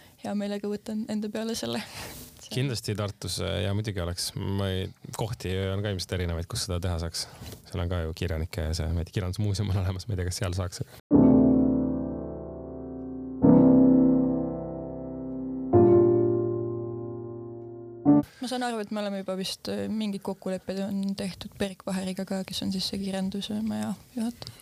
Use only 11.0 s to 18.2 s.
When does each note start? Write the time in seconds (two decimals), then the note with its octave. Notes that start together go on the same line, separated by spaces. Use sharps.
11.11 D2 C3 E3 A3 D4
13.42 C2 C3 E3 A#3 D4
15.73 A#2 G3 D4 F4
18.05 D3 A3 D4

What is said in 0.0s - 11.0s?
hea meelega võtan enda peale selle kindlasti Tartus ja muidugi oleks, ma ei, kohti on ka ilmselt erinevaid, kus seda teha saaks. seal on ka ju kirjanike see, ma ei tea, kirjandusmuuseum on olemas, ma ei tea, kas seal saaks.